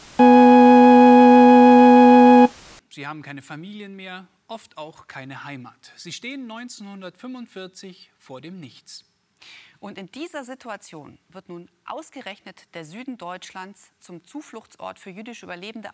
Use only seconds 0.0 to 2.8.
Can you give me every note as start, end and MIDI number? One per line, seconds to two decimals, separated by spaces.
0.19 2.45 59
0.19 2.45 80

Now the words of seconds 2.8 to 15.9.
Sie haben keine Familien mehr, oft auch keine Heimat. Sie stehen 1945 vor dem Nichts. Und in dieser Situation wird nun ausgerechnet der Süden Deutschlands zum Zufluchtsort für jüdische Überlebende